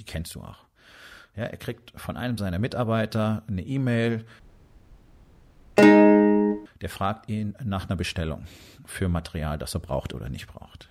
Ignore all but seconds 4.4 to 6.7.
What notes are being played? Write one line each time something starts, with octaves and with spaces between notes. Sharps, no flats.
G#3 D#4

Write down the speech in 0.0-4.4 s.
die kennst du auch. Ja, er kriegt von einem seiner Mitarbeiter eine E-Mail,